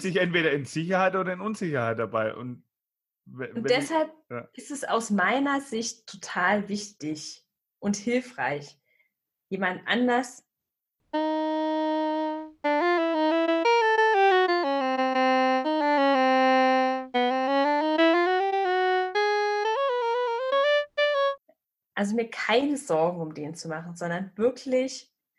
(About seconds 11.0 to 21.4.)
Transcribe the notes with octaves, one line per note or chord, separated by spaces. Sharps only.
D#4
D4
F4
E4
D#4
E4
E4
A#4
A4
A4
G4
F#4
F4
C#4
C4
C4
C4
D#4
D4
C#4
C4
B3
C4
C#4
D4
D#4
E4
F4
F#4
G4
G4
F#4
G#4
A4
C#5
B4
A#4
B4
A#4
C5
C#5
D5
D5
C#5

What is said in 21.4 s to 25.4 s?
also mir keine Sorgen um den zu machen, sondern wirklich